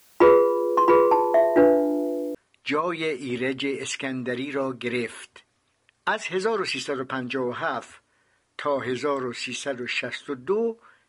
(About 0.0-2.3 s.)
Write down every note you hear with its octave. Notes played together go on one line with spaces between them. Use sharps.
F4 G#4 B4 B5
C6
F4 G#4 B4 B5
A5
E5
D4 F4 B4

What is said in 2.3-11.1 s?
جای ایرج اسکندری را گرفت. از 1357 تا 1362